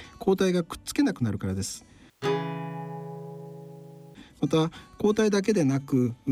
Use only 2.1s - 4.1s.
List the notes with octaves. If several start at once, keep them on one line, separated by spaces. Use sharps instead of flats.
C#3 E3 G#4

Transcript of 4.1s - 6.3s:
また抗体だけでなく